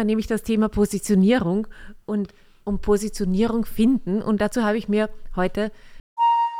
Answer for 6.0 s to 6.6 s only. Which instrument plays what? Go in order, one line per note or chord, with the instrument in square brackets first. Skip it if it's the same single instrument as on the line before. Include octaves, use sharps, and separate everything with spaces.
[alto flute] A#5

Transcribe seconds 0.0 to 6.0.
nämlich das Thema Positionierung und um Positionierung finden. Und dazu habe ich mir heute